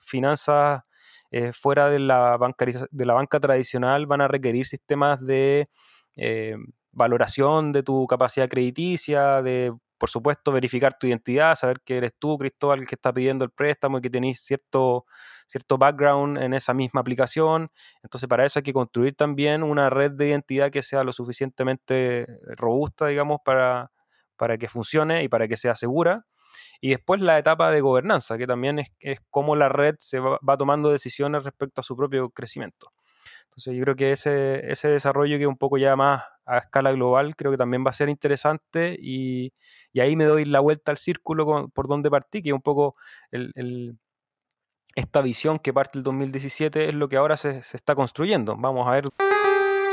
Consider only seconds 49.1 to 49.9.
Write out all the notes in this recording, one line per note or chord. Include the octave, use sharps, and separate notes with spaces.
G4
G#4
G4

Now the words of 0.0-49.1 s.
finanzas eh, fuera de la, de la banca tradicional van a requerir sistemas de eh, valoración de tu capacidad crediticia, de por supuesto verificar tu identidad, saber que eres tú, Cristóbal, el que está pidiendo el préstamo y que tenéis cierto cierto background en esa misma aplicación. Entonces, para eso hay que construir también una red de identidad que sea lo suficientemente robusta, digamos, para, para que funcione y para que sea segura. Y después la etapa de gobernanza, que también es, es cómo la red se va, tomando decisiones respecto a su propio crecimiento. Entonces yo creo que ese, ese desarrollo que es un poco ya más a escala global, creo que también va a ser interesante y, y ahí me doy la vuelta al círculo por donde partí, que es un poco el, esta visión que parte del 2017 es lo que ahora se, está construyendo. Vamos a ver